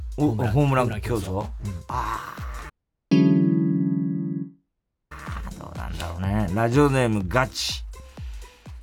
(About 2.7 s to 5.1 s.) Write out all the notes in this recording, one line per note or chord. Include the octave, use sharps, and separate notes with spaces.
D3 E3 F#3 G#3 C#4 E4